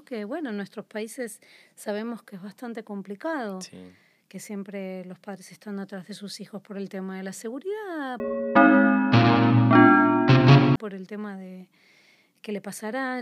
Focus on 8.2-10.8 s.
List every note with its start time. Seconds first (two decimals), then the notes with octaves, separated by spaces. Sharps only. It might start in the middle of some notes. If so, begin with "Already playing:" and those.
Already playing: A#3 G#4 C#5
8.55 G#3 C4 D#4
9.13 A#2
9.71 B3 D4 F4
10.29 C3
10.48 C#3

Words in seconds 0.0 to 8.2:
Que bueno, en nuestros países sabemos que es bastante complicado. Que siempre los padres están atrás de sus hijos por el tema de la seguridad,